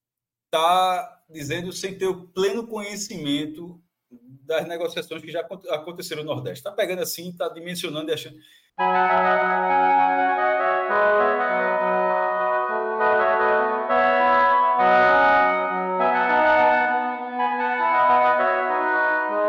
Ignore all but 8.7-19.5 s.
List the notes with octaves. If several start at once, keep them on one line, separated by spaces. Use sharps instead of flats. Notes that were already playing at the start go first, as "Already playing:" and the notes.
F#3 G#5 B5
F#5 A5
F#3 E5 G#5
D#5 F#5
F#3 F#5
G#5
F#5
C#4 G#5
F#5
G#5
F#4 F#5
G#5
F#5
F#4 G#5
D#5 F#5
F#4 C#5 E5
G#3 B4 D#5
B3 C#5 E5
D#5 F#5
F#3
B4 D#5
F#3
F#4
F#4
A3
F#4 B4 D#5
C#5 E5
A3
B4 D#5
B3
B3 C#5 E5
E4
B3
F#3 D#5 F#5
C#4
F#3
F#3
B3 E5 G#5
F#5 A5
D#4 F#5 A5
F#5 A5
B3 F#5 A5
B3
B3
G#5 B5
B3
F#5 A5
E4 F#5 A5
D#5 F#5
B3 D#5 F#5
B4 D#5
F#4 C#5 E5
D#4 B4 D#5
D#4
G#3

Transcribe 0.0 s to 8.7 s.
tá dizendo sem ter o pleno conhecimento das negociações que já aconteceram no Nordeste. Está pegando assim, está dimensionando e achando.